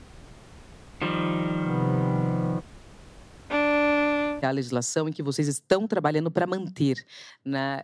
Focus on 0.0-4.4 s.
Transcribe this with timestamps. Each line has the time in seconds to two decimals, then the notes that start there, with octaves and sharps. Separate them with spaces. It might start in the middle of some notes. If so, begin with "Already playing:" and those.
1.02 D#3 F3 G3
1.66 C3 B3
3.51 D4